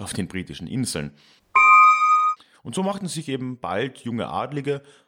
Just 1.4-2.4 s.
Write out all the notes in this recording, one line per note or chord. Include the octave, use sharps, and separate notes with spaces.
C6 D#6 C#7 D7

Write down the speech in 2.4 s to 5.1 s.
Und so machten sich eben bald junge Adlige